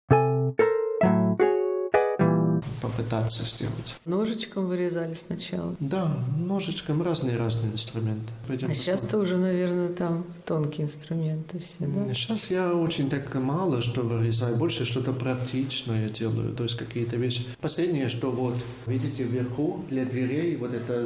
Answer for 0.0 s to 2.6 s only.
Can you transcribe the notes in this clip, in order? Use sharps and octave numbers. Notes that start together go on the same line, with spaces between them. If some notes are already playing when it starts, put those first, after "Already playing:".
C3 A4 G#5
A4 A#4 C5 A#5
A2 F#3 E5
F#4 G#4 C#5
G#4 B4 D5 D#5 F#5 G#5
A#2 E3 G3